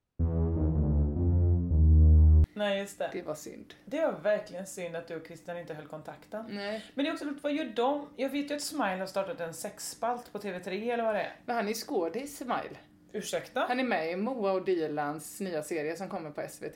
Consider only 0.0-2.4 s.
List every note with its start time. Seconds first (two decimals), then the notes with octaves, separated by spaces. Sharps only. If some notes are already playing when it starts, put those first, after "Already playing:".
0.19 E2
0.56 D#2
0.75 D2
1.16 F2
1.70 D#2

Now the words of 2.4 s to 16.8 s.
Nej, just det. Det var synd. Det var verkligen synd att du och Christian inte höll kontakten. Nej. Men det är också vad gör de? Jag vet ju att Smile har startat en sexspalt på TV3 eller vad det är. Men han är skådis, Smile. Ursäkta? Han är med i Moa och Dilans nya serie som kommer på SVT.